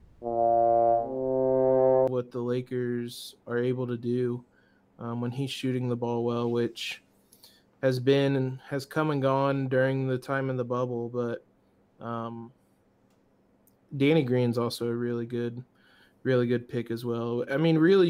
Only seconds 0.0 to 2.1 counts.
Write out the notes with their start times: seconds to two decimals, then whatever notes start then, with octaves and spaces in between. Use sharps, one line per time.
0.24 A#2
1.02 C3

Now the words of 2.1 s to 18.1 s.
what the Lakers are able to do um, when he's shooting the ball well, which has been and has come and gone during the time in the bubble. But um, Danny Green's also a really good, really good pick as well. I mean, really,